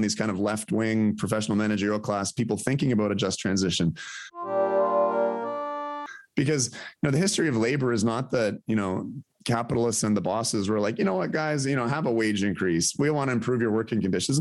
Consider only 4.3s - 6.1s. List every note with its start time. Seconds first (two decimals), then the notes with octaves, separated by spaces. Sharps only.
4.33 F4
4.42 A#2 G3 D4 G4
4.76 F4
5.08 A#3 A#4
5.42 D4 D5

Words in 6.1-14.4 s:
because you know the history of labor is not that you know capitalists and the bosses were like, you know what, guys, you know, have a wage increase. We want to improve your working conditions.